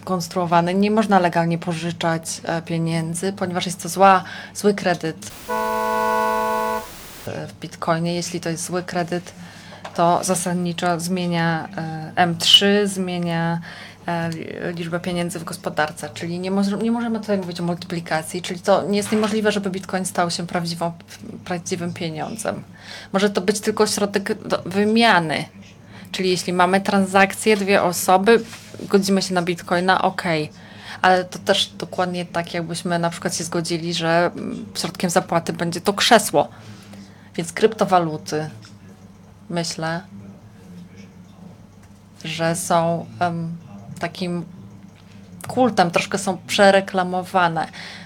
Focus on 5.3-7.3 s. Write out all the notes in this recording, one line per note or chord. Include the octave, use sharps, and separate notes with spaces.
A3 B4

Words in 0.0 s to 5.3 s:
konstruowany, nie można legalnie pożyczać e, pieniędzy, ponieważ jest to zła, zły kredyt